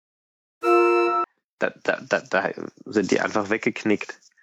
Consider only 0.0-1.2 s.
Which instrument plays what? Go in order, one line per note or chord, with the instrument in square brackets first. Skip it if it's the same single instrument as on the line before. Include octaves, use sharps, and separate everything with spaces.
[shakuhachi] F4 [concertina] A#4 E6